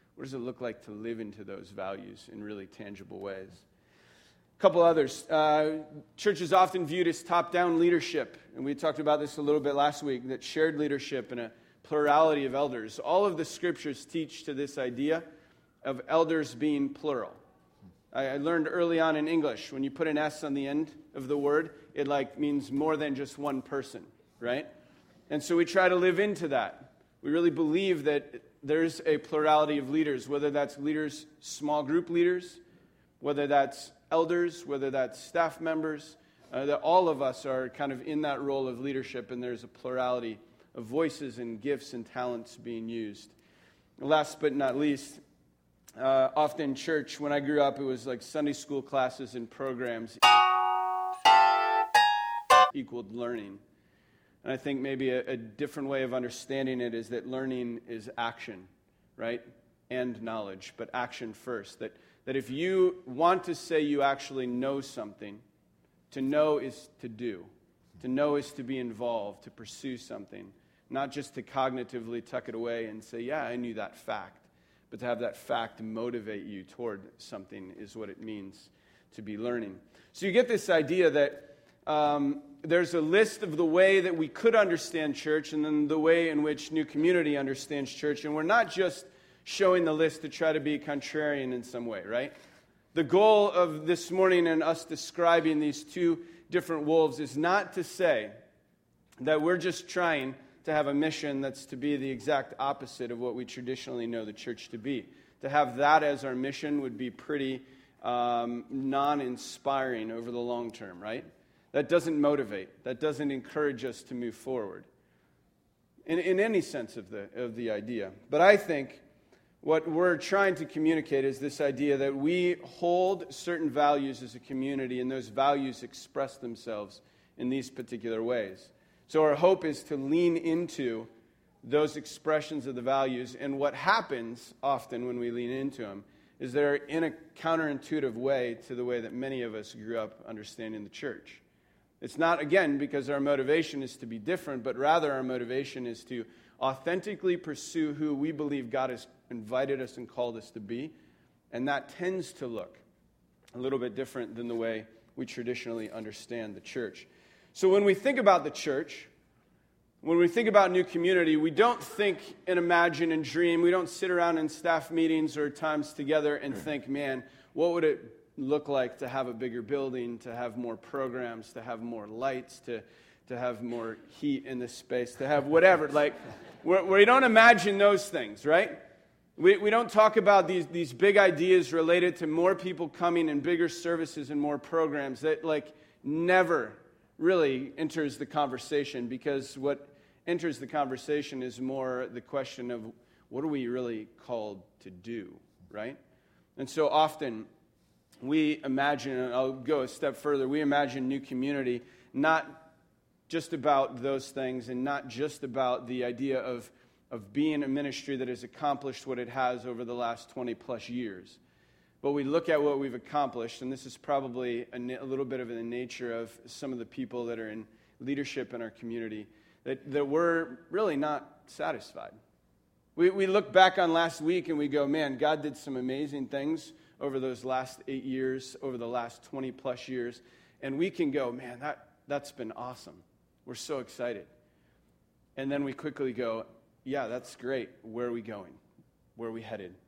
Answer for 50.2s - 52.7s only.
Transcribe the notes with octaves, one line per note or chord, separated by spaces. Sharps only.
F#4 G#5 A#5 D#6
F4 G4 A4 E5
G#5 A#5
C5 D5 F#5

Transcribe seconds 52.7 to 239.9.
equaled learning. And I think maybe a, a different way of understanding it is that learning is action, right? and knowledge, but action first. That, that if you want to say you actually know something, to know is to do. To know is to be involved, to pursue something, not just to cognitively tuck it away and say, Yeah, I knew that fact. But to have that fact motivate you toward something is what it means to be learning. So you get this idea that um, there's a list of the way that we could understand church and then the way in which New Community understands church. And we're not just showing the list to try to be contrarian in some way, right? The goal of this morning and us describing these two different wolves is not to say that we're just trying to have a mission that's to be the exact opposite of what we traditionally know the church to be. To have that as our mission would be pretty um, non inspiring over the long term, right? That doesn't motivate, that doesn't encourage us to move forward in, in any sense of the, of the idea. But I think what we're trying to communicate is this idea that we hold certain values as a community, and those values express themselves in these particular ways. So, our hope is to lean into those expressions of the values. And what happens often when we lean into them is they're in a counterintuitive way to the way that many of us grew up understanding the church. It's not, again, because our motivation is to be different, but rather our motivation is to authentically pursue who we believe God has invited us and called us to be. And that tends to look a little bit different than the way we traditionally understand the church. So when we think about the church, When we think about new community, we don't think and imagine and dream. We don't sit around in staff meetings or times together and hmm. think, man, what would it look like to have a bigger building, to have more programs, to have more lights, to, to have more heat in this space, to have whatever. Like, we don't imagine those things, right? We, we don't talk about these, these big ideas related to more people coming and bigger services and more programs that, like, never really enters the conversation because what enters the conversation is more the question of what are we really called to do, right? And so often we imagine, and I'll go a step further, we imagine new community not just about those things and not just about the idea of, of being a ministry that has accomplished what it has over the last 20 plus years. But we look at what we've accomplished, and this is probably a, a little bit of the nature of some of the people that are in leadership in our community that, that we're really not satisfied. We, we look back on last week and we go, man, God did some amazing things over those last eight years, over the last 20 plus years. And we can go, man, that, that's been awesome. We're so excited. And then we quickly go, yeah, that's great. Where are we going? Where are we headed?